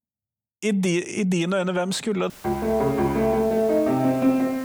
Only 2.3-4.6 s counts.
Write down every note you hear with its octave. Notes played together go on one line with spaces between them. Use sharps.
C#2
A3
C#3
C#2
A3
A3
A3
D#4
C3
C4
C4
C4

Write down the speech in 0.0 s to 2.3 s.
i, di, I dine øyne, hvem skulle